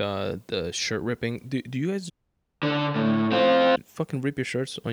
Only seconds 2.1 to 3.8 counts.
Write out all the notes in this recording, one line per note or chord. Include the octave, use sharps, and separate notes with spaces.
D3
A2
C4 F4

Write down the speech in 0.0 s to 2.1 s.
uh, the shirt ripping. Do, do you guys